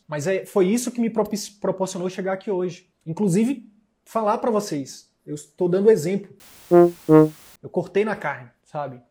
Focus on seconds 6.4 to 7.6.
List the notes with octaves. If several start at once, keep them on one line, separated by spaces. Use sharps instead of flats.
F3
D#3